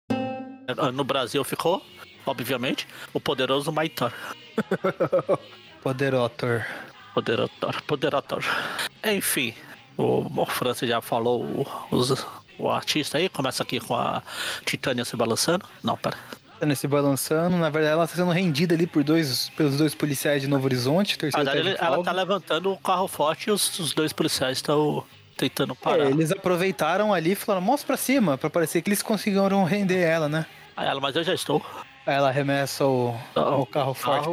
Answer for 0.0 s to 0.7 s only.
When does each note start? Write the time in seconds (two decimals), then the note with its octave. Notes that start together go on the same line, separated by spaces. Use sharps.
0.10 C4